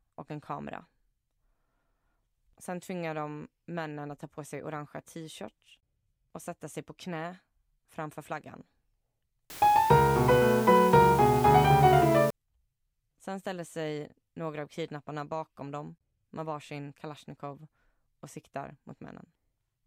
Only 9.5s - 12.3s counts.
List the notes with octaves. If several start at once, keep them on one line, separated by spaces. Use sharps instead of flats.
G#5
A5
C#2 A#4 A#5
B2
B4 B5
A3
F#3 B4 B5
C#2 A#4 A#5
B2 G#4 G#5
D2 G#4 G#5
F#5
G4 G5
C#3
F#4 F#5
A3 F5
E4 E5
D5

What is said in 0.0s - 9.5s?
och en kamera. Sen tvingar de männen att ta på sig orangea t-shirts och sätta sig på knä framför flaggan.